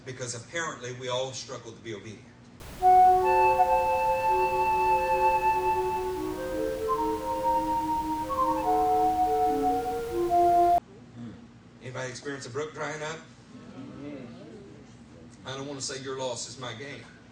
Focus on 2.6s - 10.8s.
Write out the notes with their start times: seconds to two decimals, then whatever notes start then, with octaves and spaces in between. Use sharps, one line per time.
2.82 F#4 F#5
3.03 F#4
3.23 C5 A5
3.45 C5
3.58 F#5
3.64 C5 A5
3.85 C5
4.07 C5
4.27 F#4
4.48 F#4
4.69 F#4
4.90 C5
5.10 F#4
5.31 F#4
5.53 F#4
5.73 F#4
5.93 F#4
6.15 D#4
6.35 C5
6.56 A4
6.77 A4
6.88 C6
6.97 D#4 A#5
7.18 C5
7.39 D#4
7.60 D#4
7.80 D#4
8.02 D#4
8.22 C5
8.28 C#6
8.37 C6
8.43 D#4 A#5
8.55 A5
8.63 A4 F#5
8.84 D#4
9.05 D#4
9.26 A4
9.47 C#4
9.68 A#4
9.88 A#4
10.09 F4
10.30 F4 F5
10.51 F4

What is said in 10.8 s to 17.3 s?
Hmm. Anybody experience a brook drying up? Hmm. I don't want to say your loss is my gain.